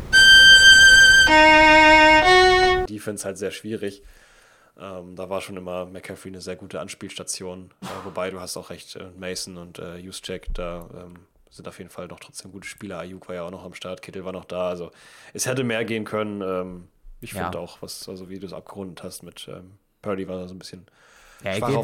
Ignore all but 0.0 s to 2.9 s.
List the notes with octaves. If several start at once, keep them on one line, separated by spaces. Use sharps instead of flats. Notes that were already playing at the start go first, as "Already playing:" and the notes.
G6
D#4
F#4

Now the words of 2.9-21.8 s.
Defense halt sehr schwierig. Ähm, da war schon immer McCaffrey eine sehr gute Anspielstation, äh, wobei du hast auch recht, äh, Mason und äh, Juszczyk, da ähm, sind auf jeden Fall noch trotzdem gute Spieler. Ayuk war ja auch noch am Start, Kittel war noch da, also es hätte mehr gehen können. Ähm, ich finde ja. auch, was, also wie du es abgerundet hast mit ähm, Purdy war da so ein bisschen ja, er geht,